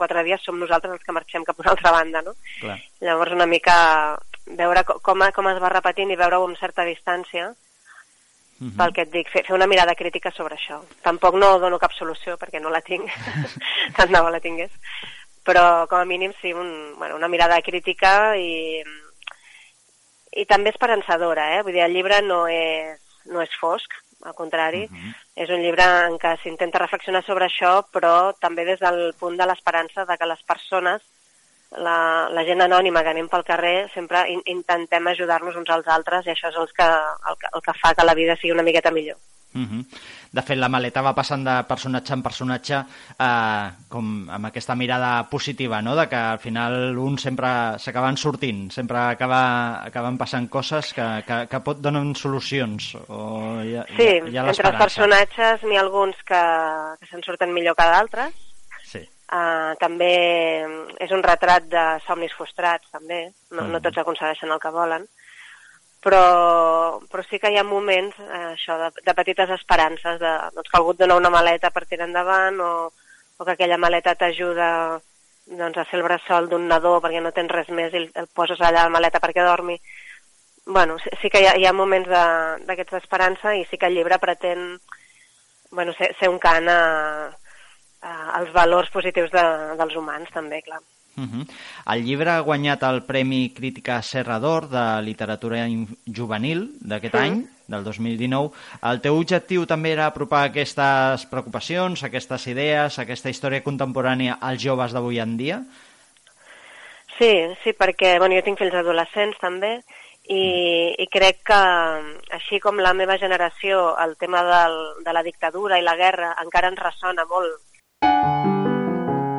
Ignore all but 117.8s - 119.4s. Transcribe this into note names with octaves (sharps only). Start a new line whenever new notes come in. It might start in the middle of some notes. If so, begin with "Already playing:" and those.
D4 F#5 G#5
D3
G3
B3
F3
C#3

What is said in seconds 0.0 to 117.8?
quatre dies som nosaltres els que marxem cap a una altra banda, no? Clar. Llavors una mica veure co- com, com es va repetint i veure-ho amb certa distància -huh. pel que et dic, fer, fer una mirada crítica sobre això. Tampoc no dono cap solució perquè no la tinc, tant de bo la tingués, però com a mínim sí, un, bueno, una mirada crítica i, i també esperançadora, eh? vull dir, el llibre no és, no és fosc, al contrari, uh -huh. és un llibre en què s'intenta reflexionar sobre això, però també des del punt de l'esperança de que les persones la, la gent anònima que anem pel carrer sempre in, intentem ajudar-nos uns als altres i això és el que, el, que, el que fa que la vida sigui una miqueta millor. Uh -huh. De fet, la maleta va passant de personatge en personatge eh, com amb aquesta mirada positiva, no? de que al final un sempre s'acaben sortint, sempre acaba, acaben passant coses que, que, que pot donen solucions. O hi ha, sí, hi ha entre els personatges n'hi ha alguns que, que se'n surten millor que d'altres, Uh, també és un retrat de somnis frustrats, també. No, mm. no tots aconsegueixen el que volen. Però, però sí que hi ha moments, uh, això, de, de petites esperances, de, doncs, que algú et dona una maleta per tirar endavant o, o que aquella maleta t'ajuda doncs, a fer el bressol d'un nadó perquè no tens res més i el, el poses allà a la maleta perquè dormi. Bueno, sí, sí que hi ha, hi ha moments d'aquests d'esperança i sí que el llibre pretén bueno, ser, ser un cant a, eh, els valors positius de, dels humans, també, clar. Uh -huh. El llibre ha guanyat el Premi Crítica Serrador de Literatura Juvenil d'aquest uh -huh. any, del 2019. El teu objectiu també era apropar aquestes preocupacions, aquestes idees, aquesta història contemporània als joves d'avui en dia? Sí, sí, perquè bueno, jo tinc fills adolescents també i, i crec que així com la meva generació el tema del, de la dictadura i la guerra encara ens ressona molt